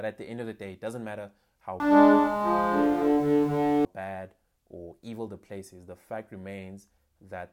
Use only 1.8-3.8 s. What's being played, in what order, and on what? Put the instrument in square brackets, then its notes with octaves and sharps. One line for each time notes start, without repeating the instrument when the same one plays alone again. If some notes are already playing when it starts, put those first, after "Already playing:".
Already playing: [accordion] D4
G#3
G#3
F3
D3
D3
D3
D3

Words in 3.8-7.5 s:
bad or evil the place is, the fact remains that